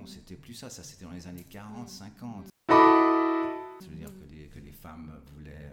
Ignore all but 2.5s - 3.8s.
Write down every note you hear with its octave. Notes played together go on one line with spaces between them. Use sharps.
E4 F#4 A4 D#5 B5 D6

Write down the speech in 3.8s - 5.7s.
Je veux dire que les, que les femmes voulaient.